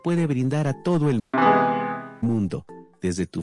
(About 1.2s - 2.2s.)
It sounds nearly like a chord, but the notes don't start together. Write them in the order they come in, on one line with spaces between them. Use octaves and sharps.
C3 E3 B3 G#3